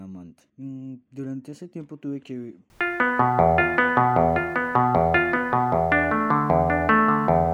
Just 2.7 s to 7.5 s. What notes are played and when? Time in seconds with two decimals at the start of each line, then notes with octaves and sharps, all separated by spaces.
2.81 F4
3.00 B3
3.19 B2
3.39 E2
3.58 F4
3.78 B3
3.97 B2
4.16 E2
4.36 F4
4.56 B3
4.75 B2
4.95 E2
5.14 F4
5.33 B3
5.53 B2
5.72 E2
5.92 D4
6.11 A3
6.30 D3
6.50 E2
6.70 D4
6.89 A3
7.08 D3
7.28 E2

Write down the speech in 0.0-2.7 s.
amante. Mm, durante ese tiempo tuve que